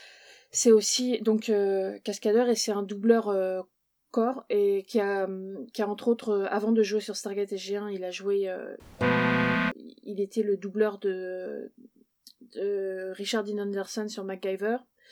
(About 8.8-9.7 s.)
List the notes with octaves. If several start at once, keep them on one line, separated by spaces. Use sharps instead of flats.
B2 F3 G#3 A3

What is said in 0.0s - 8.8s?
c'est aussi donc euh, cascadeur et c'est un doubleur euh, corps et qui a, qui a entre autres, euh, avant de jouer sur Stargate SG1, il a joué, euh,